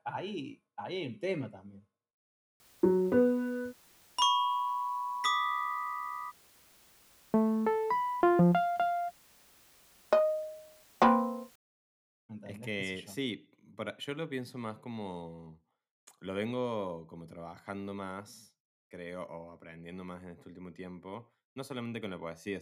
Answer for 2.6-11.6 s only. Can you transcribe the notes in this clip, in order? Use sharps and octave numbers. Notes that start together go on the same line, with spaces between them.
F#3
B3
B5 C#6
D6 D#6 B6
A3
A4
B5
F4
F3
F5
F5
D#5
A#3 C4 B4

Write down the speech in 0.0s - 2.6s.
ahí, ahí hay un tema también.